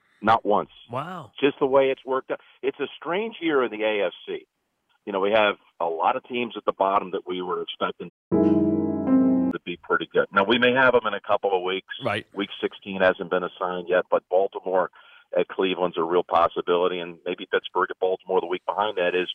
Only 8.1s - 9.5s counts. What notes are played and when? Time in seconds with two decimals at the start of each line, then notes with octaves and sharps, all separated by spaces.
8.32 F#2 D#3 G#3 E4
9.07 C4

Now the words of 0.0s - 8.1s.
not once. Wow. Just the way it's worked out. It's a strange year in the AFC. You know, we have a lot of teams at the bottom that we were expecting